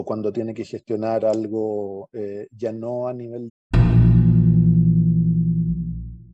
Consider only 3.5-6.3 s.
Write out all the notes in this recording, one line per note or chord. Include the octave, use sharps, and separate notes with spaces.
A#1 E3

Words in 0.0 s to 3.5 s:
cuando tiene que gestionar algo eh, ya no a nivel